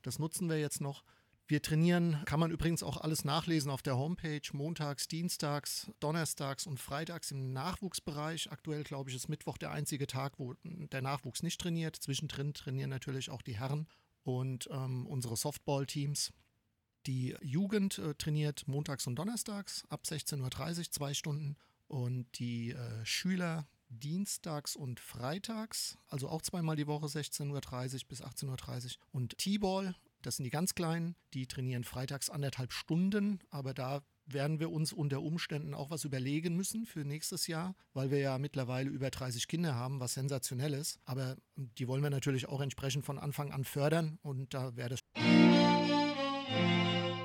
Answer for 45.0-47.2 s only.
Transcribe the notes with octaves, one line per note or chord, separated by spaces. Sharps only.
A#2 F3 D#4
D4
D4
C#4
A2 F3 C4